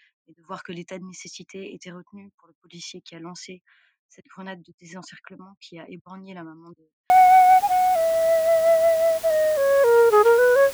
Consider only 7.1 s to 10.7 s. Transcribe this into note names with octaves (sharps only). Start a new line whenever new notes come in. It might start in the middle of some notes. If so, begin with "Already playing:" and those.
Already playing: F#5
G#5
F#5
E5
E5
D#5
C#5
A#4
G#4
A#4
B4
C#5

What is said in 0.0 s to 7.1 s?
et de voir que l'état de nécessité était retenu pour le policier qui a lancé cette grenade de désencerclement qui a éborgné la maman de